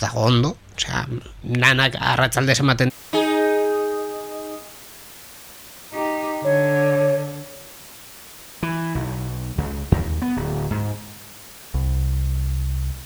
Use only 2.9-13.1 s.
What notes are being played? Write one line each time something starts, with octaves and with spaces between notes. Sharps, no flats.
D#4 G#4
D#4 G4
D3 C#5
E3
B1
C#2
D#2
B3
D1
G#2
C2